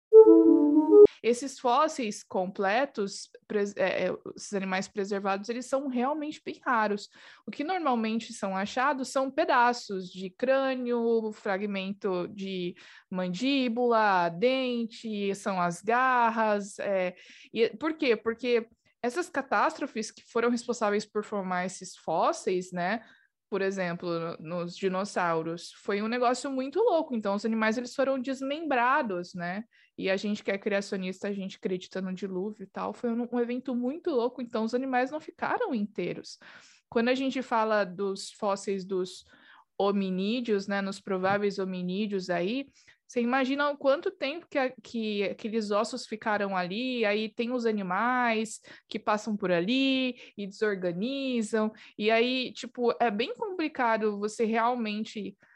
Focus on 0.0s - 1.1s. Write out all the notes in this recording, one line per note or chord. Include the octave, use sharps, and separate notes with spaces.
A4
E4
D4
D#4
G#4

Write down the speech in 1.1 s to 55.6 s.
Esses fósseis completos, é, é, esses animais preservados, eles são realmente bem raros. O que normalmente são achados são pedaços de crânio, fragmento de mandíbula, dente, são as garras. É, e, por quê? Porque essas catástrofes que foram responsáveis por formar esses fósseis, né? Por exemplo, nos dinossauros, foi um negócio muito louco. Então, os animais eles foram desmembrados, né? E a gente que é criacionista, a gente acredita no dilúvio e tal, foi um, um evento muito louco. Então, os animais não ficaram inteiros. Quando a gente fala dos fósseis dos hominídeos, né, nos prováveis hominídeos aí, você imagina o quanto tempo que, que aqueles ossos ficaram ali, aí tem os animais que passam por ali e desorganizam, e aí, tipo, é bem complicado você realmente